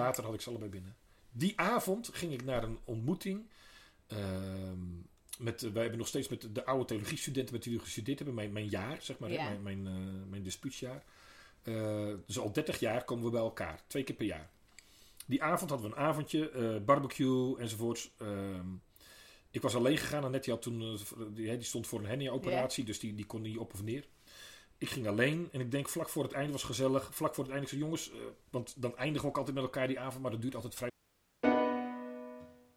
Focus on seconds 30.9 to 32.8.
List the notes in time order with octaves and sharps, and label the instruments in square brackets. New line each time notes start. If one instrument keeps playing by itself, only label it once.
[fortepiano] B3 D4 B4 D#5 F#5